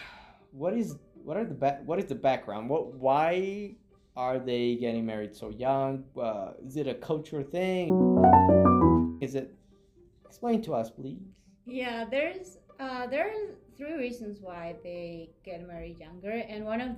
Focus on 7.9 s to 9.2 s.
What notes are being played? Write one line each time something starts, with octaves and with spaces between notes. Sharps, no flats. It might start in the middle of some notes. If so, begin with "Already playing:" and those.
Already playing: F#3
B3
F#2
F#5
F#2 A5
F#3 D5
B3 D6
E2 B5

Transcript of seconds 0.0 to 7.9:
what is what are the ba- what is the background? What why are they getting married so young? Uh, is it a cultural thing?